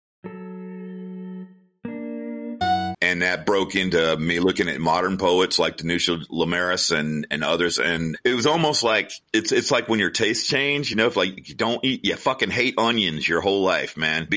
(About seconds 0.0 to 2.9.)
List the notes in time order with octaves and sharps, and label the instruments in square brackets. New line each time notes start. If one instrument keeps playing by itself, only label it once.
[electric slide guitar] F#3 A4
A#3 D4
[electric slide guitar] F#2 E4 [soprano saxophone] F#5